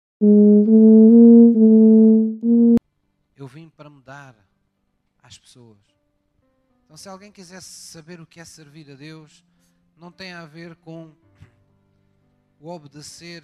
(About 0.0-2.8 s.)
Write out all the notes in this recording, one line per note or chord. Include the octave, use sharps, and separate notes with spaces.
G#3
A3
A#3
A3
A#3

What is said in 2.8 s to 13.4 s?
Eu vim para me dar às pessoas. Então, se alguém quisesse saber o que é servir a Deus, não tem a ver com o obedecer